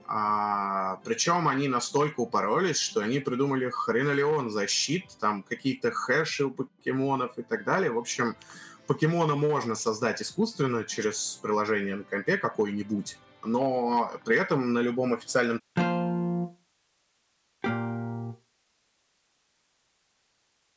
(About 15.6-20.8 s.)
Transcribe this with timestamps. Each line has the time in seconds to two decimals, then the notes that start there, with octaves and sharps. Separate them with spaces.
15.77 F3 A#3 F4 C5
17.64 A#2 A#3 G4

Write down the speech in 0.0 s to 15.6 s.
А, причем они настолько упоролись, что они придумали хренолеон защит, там какие-то хэши у покемонов и так далее. В общем, покемона можно создать искусственно через приложение на компе какой-нибудь, но при этом на любом официальном